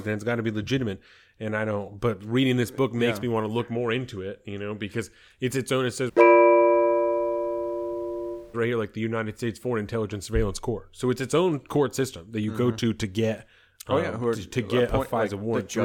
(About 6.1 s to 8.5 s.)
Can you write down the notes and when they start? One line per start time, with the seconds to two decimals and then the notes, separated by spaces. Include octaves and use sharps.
6.17 F4 A#4 D5 B5 D7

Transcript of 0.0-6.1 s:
then it's got to be legitimate and I don't but reading this book makes Yeah. me want to look more into it you know because it's its own it says